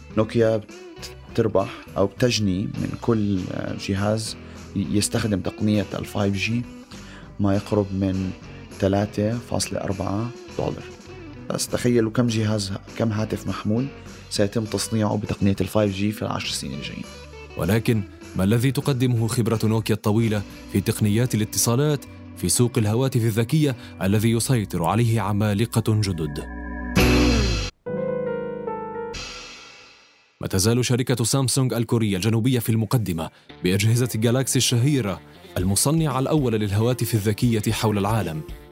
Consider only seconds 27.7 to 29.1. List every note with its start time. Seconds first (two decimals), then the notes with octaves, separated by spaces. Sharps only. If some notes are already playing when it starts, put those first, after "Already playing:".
27.86 G#1 G#2 D#3 F#3 B4
27.97 C5
28.08 B4
28.26 A#4
28.67 A4
28.95 A#4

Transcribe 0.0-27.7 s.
نوكيا بتربح أو بتجني من كل جهاز يستخدم تقنية ال 5G ما يقرب من 3.4 دولار. بس تخيلوا كم جهاز كم هاتف محمول سيتم تصنيعه بتقنية ال 5G في العشر سنين الجايين. ولكن ما الذي تقدمه خبرة نوكيا الطويلة في تقنيات الاتصالات في سوق الهواتف الذكية الذي يسيطر عليه عمالقة جدد.